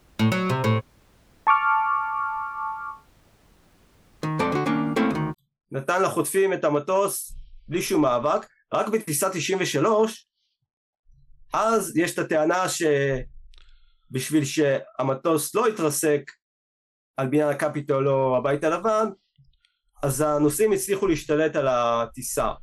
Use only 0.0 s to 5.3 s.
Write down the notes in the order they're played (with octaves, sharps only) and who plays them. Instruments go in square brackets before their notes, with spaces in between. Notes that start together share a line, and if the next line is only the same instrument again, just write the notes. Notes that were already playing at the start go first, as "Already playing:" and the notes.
[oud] A2
F#3
C3
A2
[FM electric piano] A5 C#6 D6 F6
[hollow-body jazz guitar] D#3
F2 G#3 C4 A4 D5 A5
D3 F#4
D#3 A#3 C#4 D4
A3 A#3 C4 C#4 E4
D2 D#3